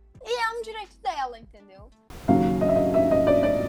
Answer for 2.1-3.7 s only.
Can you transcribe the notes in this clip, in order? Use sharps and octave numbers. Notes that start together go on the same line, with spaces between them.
D#2 C#3 F#3 F5
D#5
E5
D#5
E5
D#5
D5
D5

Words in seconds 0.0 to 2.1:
E é um direito dela, entendeu?